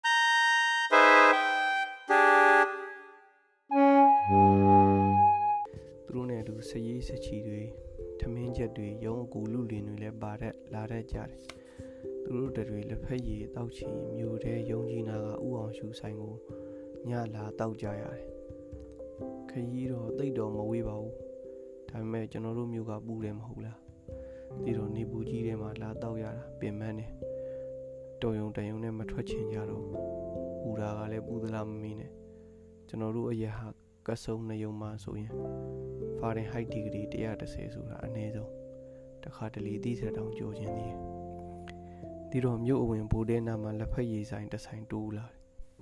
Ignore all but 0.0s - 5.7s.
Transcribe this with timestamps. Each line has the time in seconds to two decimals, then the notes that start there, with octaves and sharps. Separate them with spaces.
0.05 A#5 G6
0.92 D#4 G#4 B4 C5 E5
1.32 G5
2.09 D4 G4 G#4
3.71 C#4 G#5
4.22 G2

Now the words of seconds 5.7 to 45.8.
သူတို့နဲ့အတူစရေးစချီတွေထမင်းချက်တွေရုံးအကူလူလင်တွေလည်းပါတဲ့လာတဲ့ကြတယ်သူတို့တွေလက်ဖက်ရည်တောက်ချင်မြို့ထဲယုံကြည်နာကဥအောင်ရှူဆိုင်ကိုညလာတောက်ကြရတယ်ခရီးတော့တိတ်တော့မဝေးပါဘူးဒါပေမဲ့ကျွန်တော်တို့မြို့ကပူတယ်မဟုတ်လားဒီတော့နေပူကြီးထဲမှာလာတောက်ရတာပြင်ပန်းနေတော်ယုံတယုံနဲ့မထွက်ချင်ကြတော့ပူတာကလည်းပူသလားမမီးနဲ့ကျွန်တော်တို့အရက်ဟာကဆုံနေုံမှာဆိုရင်ဖာရင်ဟိုက်ဒီဂရီ 130ဆိုတာအနည်းဆုံး တခါတလေသီးဆက်တောင်ကြောခြင်းသေးတယ်ဒီတော့မြို့အဝင်ဘိုးတဲနာမှာလက်ဖက်ရည်ဆိုင်တစ်ဆိုင်တိုးလာတယ်